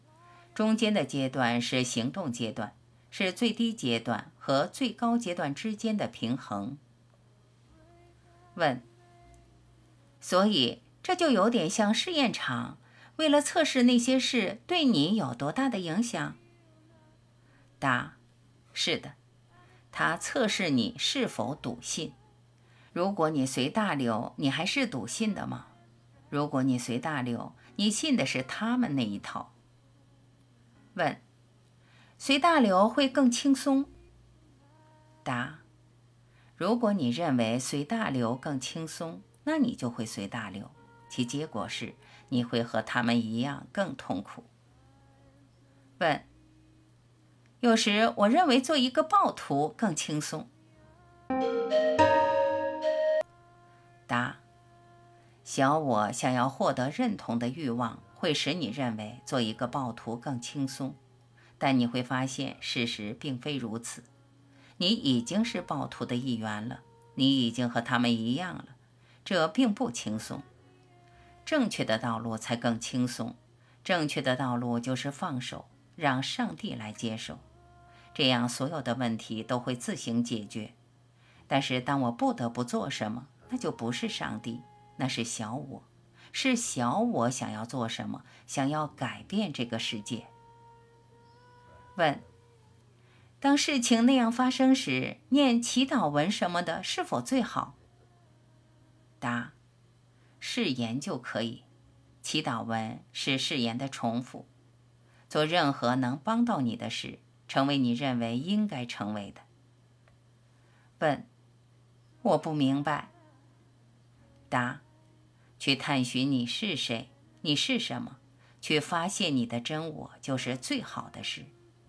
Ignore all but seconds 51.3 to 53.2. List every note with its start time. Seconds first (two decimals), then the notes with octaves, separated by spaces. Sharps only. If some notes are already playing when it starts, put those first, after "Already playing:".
Already playing: C4
51.41 A#4
51.70 D#5
51.99 D#4 C#5
52.83 D#5